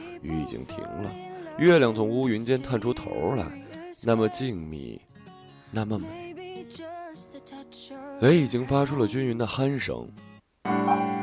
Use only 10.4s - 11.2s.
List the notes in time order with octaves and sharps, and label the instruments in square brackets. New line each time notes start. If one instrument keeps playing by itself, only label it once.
[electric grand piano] A2 G3 D4 [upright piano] F#5
[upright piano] G5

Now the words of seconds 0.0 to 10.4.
雨已经停了，月亮从乌云间探出头来，那么静谧，那么美。雷已经发出了均匀的鼾声，